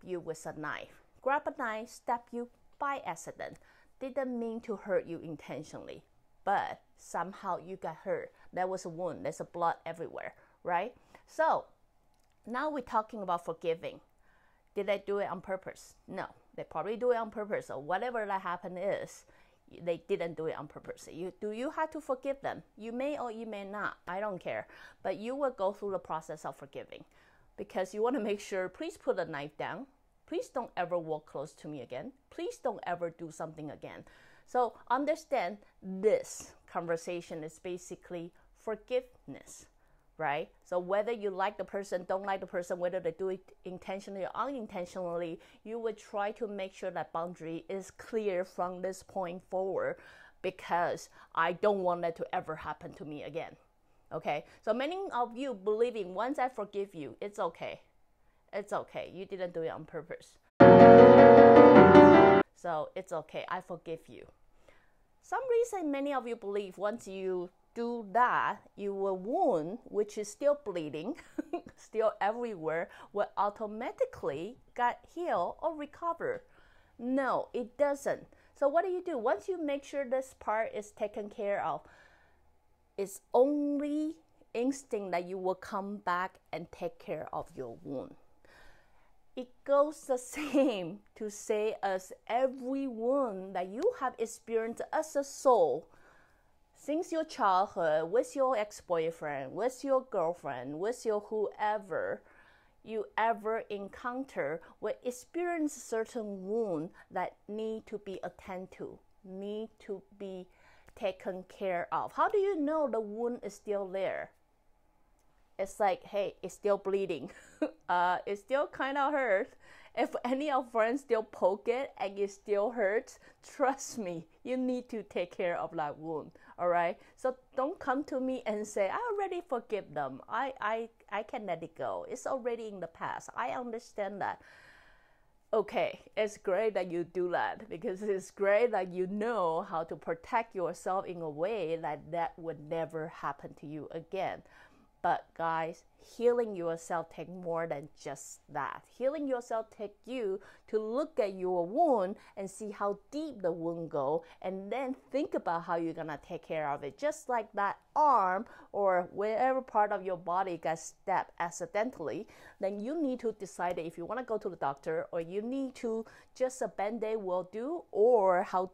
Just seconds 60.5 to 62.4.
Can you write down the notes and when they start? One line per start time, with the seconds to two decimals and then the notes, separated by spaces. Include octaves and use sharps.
60.60 E2 B2 F#3 A#3 C#4
60.79 A#3 C#4
60.98 B3
61.18 A#3 C#4
61.37 A#3 C#4
61.56 B3 D4
61.75 F#2 D3 G3 D4 F#4
61.94 D4 F#4
62.13 E4 G4